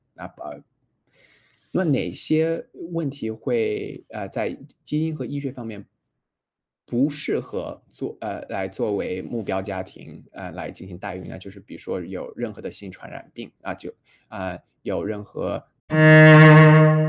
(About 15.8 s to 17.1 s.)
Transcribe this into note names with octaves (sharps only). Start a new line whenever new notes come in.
D#3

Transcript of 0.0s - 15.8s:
啊。呃，那哪些问题会呃在基因和医学方面不适合做呃来作为目标家庭呃来进行代孕呢？就是比如说有任何的性传染病啊，就啊有任何